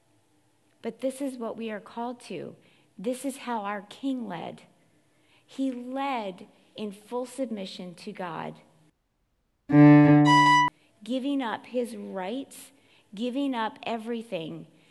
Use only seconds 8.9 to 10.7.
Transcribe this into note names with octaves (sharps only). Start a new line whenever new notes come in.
D3
B5